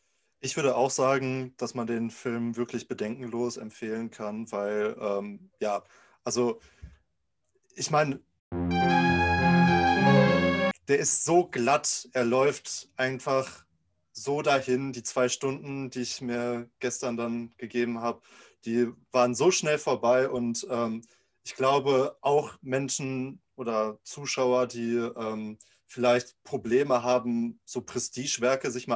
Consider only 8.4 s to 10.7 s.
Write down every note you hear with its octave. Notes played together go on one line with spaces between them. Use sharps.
F2
G5
C3 F3
G#5
F2
C3 F3
F2 G5
G#5
C#3 G3
C#5
C5
F2 C#5
G3